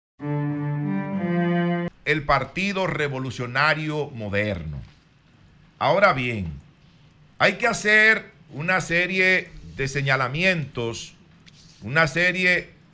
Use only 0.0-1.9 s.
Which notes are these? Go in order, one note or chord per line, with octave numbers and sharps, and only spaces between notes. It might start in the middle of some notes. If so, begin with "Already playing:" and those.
D3
D3
G3
F3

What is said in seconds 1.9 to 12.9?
el Partido Revolucionario Moderno. Ahora bien, hay que hacer una serie de señalamientos, una serie